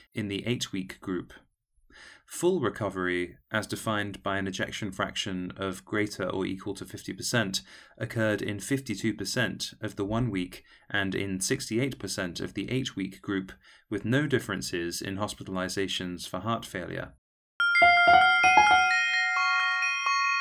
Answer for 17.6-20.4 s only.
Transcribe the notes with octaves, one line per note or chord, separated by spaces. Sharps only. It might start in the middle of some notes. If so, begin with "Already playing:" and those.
Already playing: F6
C7
F5
F6
F5
F#5
F6
F#5 D#7
G#5
F#5 F6
A#6
A#6
C#6
F6
D#7
C#6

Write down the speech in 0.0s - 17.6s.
in the eight week group. Full recovery, as defined by an ejection fraction of greater or equal to 50%, occurred in 52% of the one week and in 68% of the eight week group, with no differences in hospitalizations for heart failure.